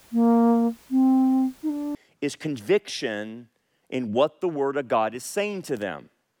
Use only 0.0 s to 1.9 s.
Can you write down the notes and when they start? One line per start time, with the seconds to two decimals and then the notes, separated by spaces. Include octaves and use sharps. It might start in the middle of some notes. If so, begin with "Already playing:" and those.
0.12 A#3
0.90 C4
1.63 D#4
1.69 D4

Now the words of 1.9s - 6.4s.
is conviction in what the Word of God is saying to them.